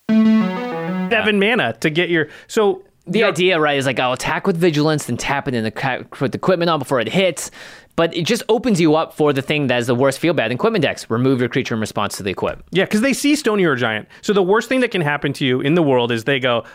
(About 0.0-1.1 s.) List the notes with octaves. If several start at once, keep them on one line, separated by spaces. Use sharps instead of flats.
A3
A3
F#3
B3
E3
F#3